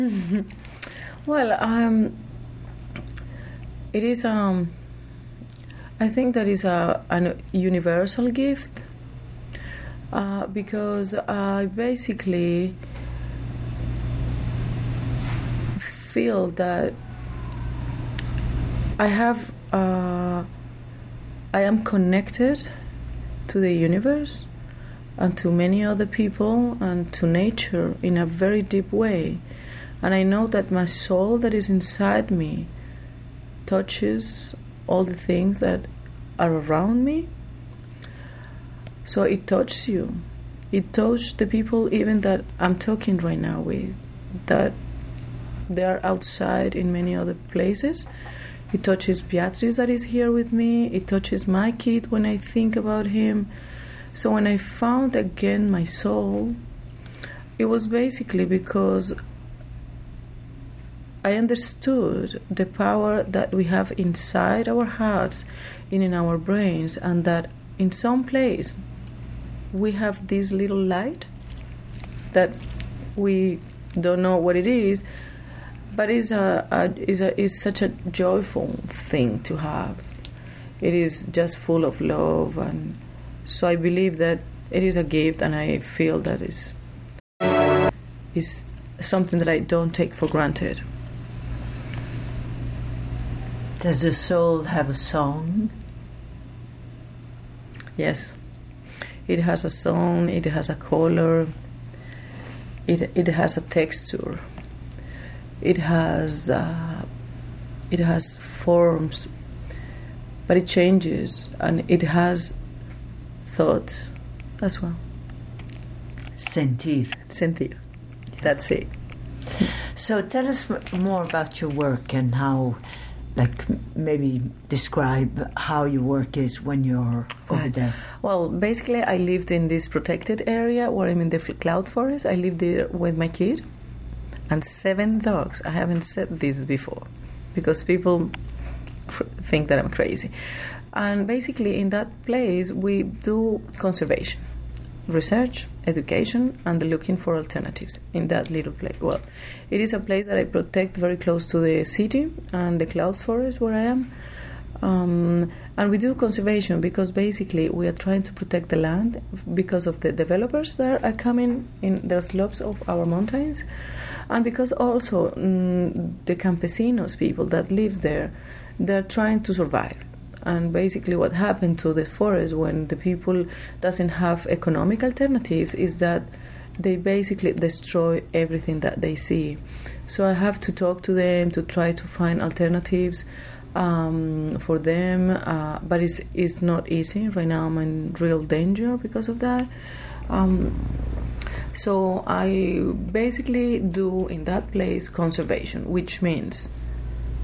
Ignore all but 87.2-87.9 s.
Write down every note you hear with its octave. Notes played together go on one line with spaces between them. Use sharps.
F#2 D3 F#3 E5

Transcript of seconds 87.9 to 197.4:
is something that I don't take for granted. Does the soul have a song? Yes, it has a song. It has a color. It it has a texture it has uh, it has forms, but it changes and it has thoughts as well. Sentir. Sentir. That's it. So tell us more about your work and how, like, maybe describe how your work is when you're over right. there. Well, basically, I lived in this protected area where I'm in the cloud forest. I lived there with my kid and seven dogs. I haven't said this before because people think that I'm crazy. And basically, in that place, we do conservation, research, education, and looking for alternatives in that little place. Well, it is a place that I protect very close to the city and the cloud forest where I am. Um, and we do conservation because basically we are trying to protect the land because of the developers that are coming in the slopes of our mountains, and because also mm, the campesinos people that live there, they're trying to survive. And basically, what happened to the forest when the people doesn't have economic alternatives is that they basically destroy everything that they see. So I have to talk to them to try to find alternatives um, for them, uh, but it's, it's not easy. Right now, I'm in real danger because of that. Um, so I basically do in that place conservation, which means